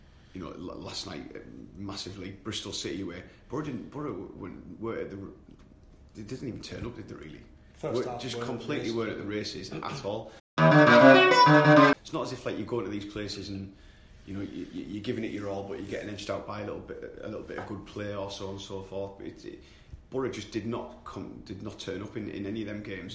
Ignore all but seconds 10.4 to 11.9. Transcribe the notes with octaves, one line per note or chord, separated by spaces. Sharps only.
D#2
D3
A#2
C3
F#4
B4
D3
D3
C#3